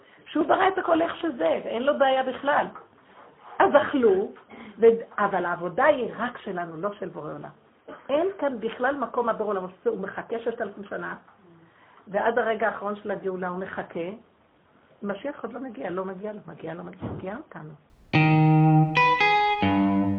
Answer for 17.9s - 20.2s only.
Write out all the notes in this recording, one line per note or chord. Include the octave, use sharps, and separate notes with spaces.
D#3
B4
G#4
G2